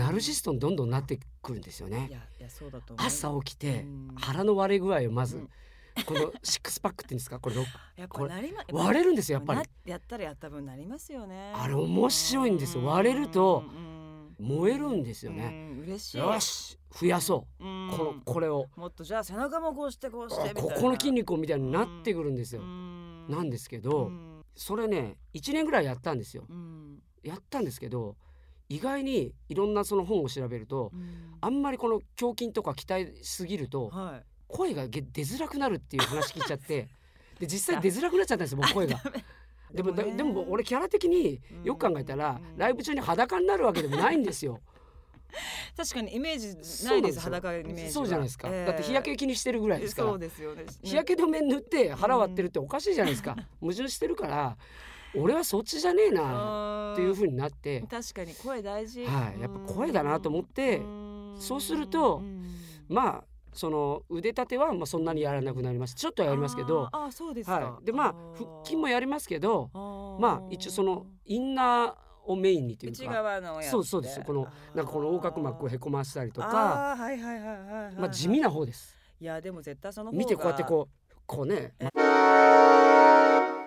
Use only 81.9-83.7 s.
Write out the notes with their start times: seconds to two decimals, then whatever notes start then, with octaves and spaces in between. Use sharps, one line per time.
81.97 C#4 D#4 F#4 A4 A#4 F#5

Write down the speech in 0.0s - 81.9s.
ナルシストにどんどんなってくるんですよね。朝起きてうん。腹の割れ具合をまずうん。このシックスパックって言うんですか？これこれ割れるんですよやっぱり。なやったらやった分なりますよね。あれ面白いんですよ。うん。割れるとうん燃えるんですよね。うん嬉しい。よし増やそう。うん。このこれを。もっとじゃあ背中もこうしてこうしてここの筋肉をみたいになってくるんですよ。うん。なんですけどうん。それね1年ぐらいやったんですよ。うん。やったんですけど意外にいろんなその本を調べるとうん。あんまりこの胸筋とか鍛えすぎるとはい。声がげ出づらくなるっていう話聞いちゃってで実際出づらくなっちゃったんですよ僕声が。でもでも俺キャラ的によく考えたらうん。ライブ中に裸になるわけでもないんですよ。確かにイメージないです裸のイメージは。そうじゃないですか。ええ。だって日焼け気にしてるぐらいですから。そう。ですよね。日焼け止め塗って腹割ってるっておかしいじゃないですか。矛盾してるから俺はそっちじゃねえなっていう風になって。確かに声大事。はい。やっぱ声だなと思ってうん。そうするとうん。まあその腕立てはまあそんなにやらなくなります。ちょっとはやりますけどあそうですか。はい。でまあ腹筋もやりますけどまあ一応そのインナーをメインにという内かそうそうです。このなんかこの横隔膜をへこませたりとかはいはいはいはいはいまあ地味な方です。いやでも絶対その見てこうやってこうこうねえー。